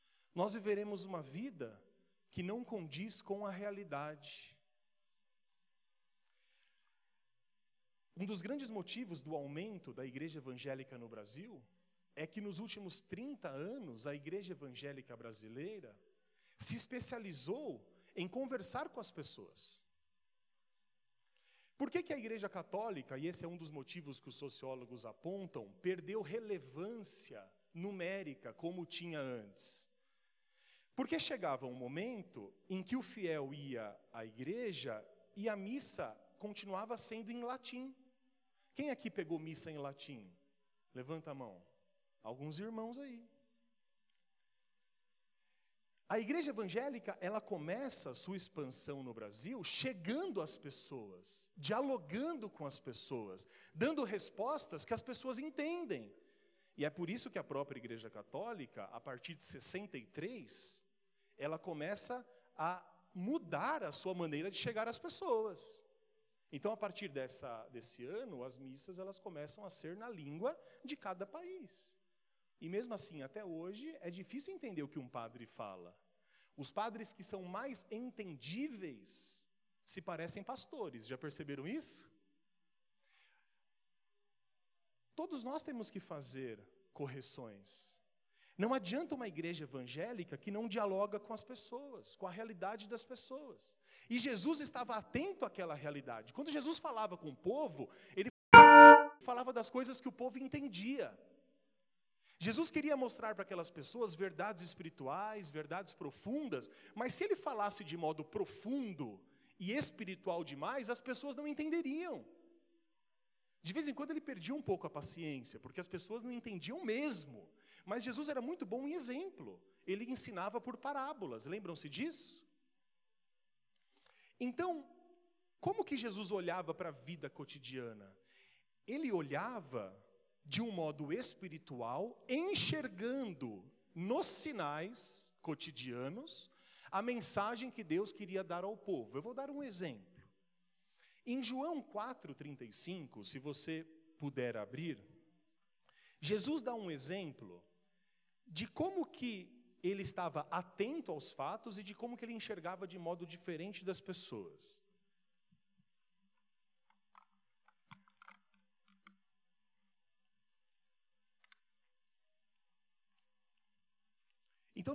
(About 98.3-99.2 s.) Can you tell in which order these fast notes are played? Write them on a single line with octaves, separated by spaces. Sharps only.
A#4 D4 D5